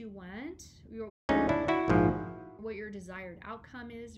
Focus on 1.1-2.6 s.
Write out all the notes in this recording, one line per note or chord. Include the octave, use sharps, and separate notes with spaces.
D2 D3 F3 G#3 C#4 D#4
D4 E4
E4 F#4
A#1 G#2 F3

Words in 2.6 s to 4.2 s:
what your desired outcome is,